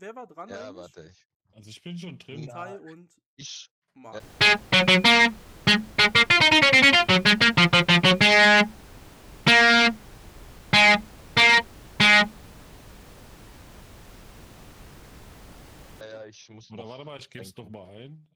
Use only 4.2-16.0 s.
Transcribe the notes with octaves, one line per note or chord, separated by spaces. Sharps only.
G#3
F#3
F#3
A#3
G#3
G#3
A#3
F4
D#4
D#4
C#4
C4
C#4
F4
F#3
G#3
A#3
F3
F3
F3
F#3
G#3
A#3
G#3
A#3
G#3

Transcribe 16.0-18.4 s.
ja, ja, ich muss Oder noch. warte mal, ich gebe es doch mal ein.